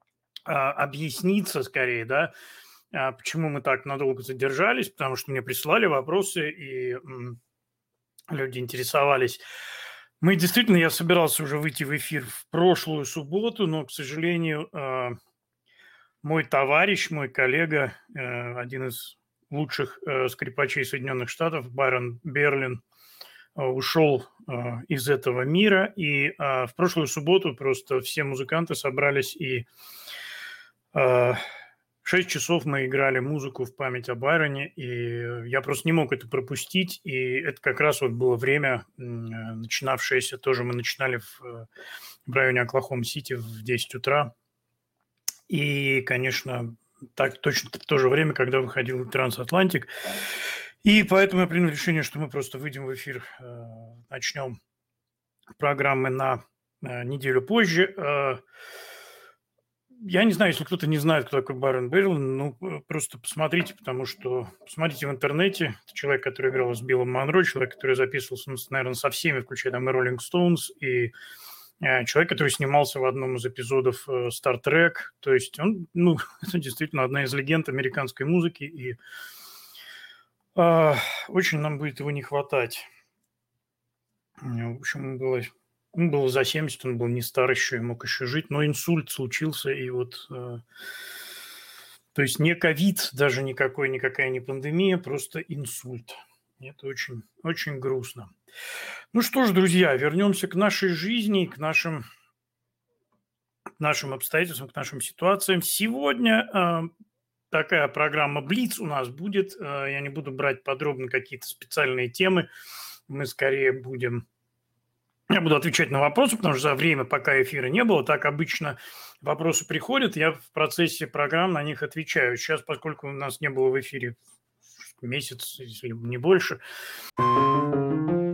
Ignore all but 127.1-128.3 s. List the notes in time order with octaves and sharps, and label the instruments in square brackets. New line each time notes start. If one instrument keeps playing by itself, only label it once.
[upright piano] B2 [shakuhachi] C6
[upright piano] C#3
D3
C#3
D#3
F3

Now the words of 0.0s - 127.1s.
э, объясниться скорее, да, э, почему мы так надолго задержались, потому что мне прислали вопросы и люди интересовались. Мы действительно, я собирался уже выйти в эфир в прошлую субботу, но, к сожалению, э, мой товарищ, мой коллега, э, один из лучших э, скрипачей Соединенных Штатов, Байрон Берлин, ушел из этого мира. И в прошлую субботу просто все музыканты собрались и Шесть часов мы играли музыку в память о Байроне, и я просто не мог это пропустить. И это как раз вот было время, начинавшееся, тоже мы начинали в, в районе Оклахома-Сити в 10 утра. И, конечно, так точно в то же время, когда выходил Трансатлантик. И поэтому я принял решение, что мы просто выйдем в эфир, э, начнем программы на э, неделю позже. Я не знаю, если кто-то не знает, кто такой Барон Берлин, ну, просто посмотрите, потому что посмотрите в интернете. Это человек, который играл с Биллом Монро, человек, который записывался, ну, наверное, со всеми, включая там и Роллинг Стоунс, и э, человек, который снимался в одном из эпизодов э, Star Trek. То есть он, ну, это действительно одна из легенд американской музыки, и э, очень нам будет его не хватать. В общем, было он был за 70, он был не стар еще и мог еще жить, но инсульт случился, и вот... Э, то есть не ковид, даже никакой, никакая не пандемия, просто инсульт. Это очень, очень грустно. Ну что ж, друзья, вернемся к нашей жизни, к нашим, к нашим обстоятельствам, к нашим ситуациям. Сегодня э, такая программа «Блиц» у нас будет. Э, я не буду брать подробно какие-то специальные темы. Мы скорее будем я буду отвечать на вопросы, потому что за время, пока эфира не было, так обычно вопросы приходят, я в процессе программ на них отвечаю. Сейчас, поскольку у нас не было в эфире месяц, если не больше,